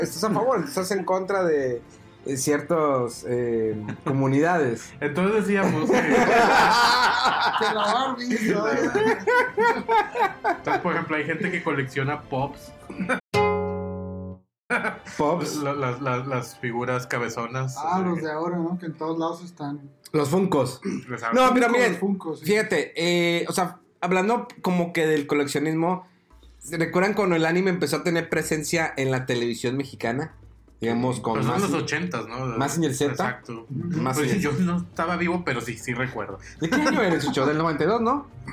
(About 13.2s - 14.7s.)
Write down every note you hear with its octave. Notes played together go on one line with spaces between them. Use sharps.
F#2 G#4